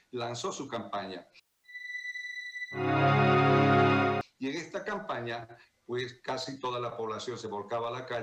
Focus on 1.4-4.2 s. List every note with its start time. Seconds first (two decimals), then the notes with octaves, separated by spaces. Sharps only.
1.64 B6
2.71 G#2 C#3 F#4 F5 D#6